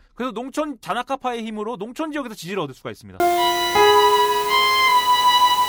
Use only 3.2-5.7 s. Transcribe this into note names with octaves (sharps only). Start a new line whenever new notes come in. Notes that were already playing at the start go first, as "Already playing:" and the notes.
Already playing: F4
B5
G#4
C6
B5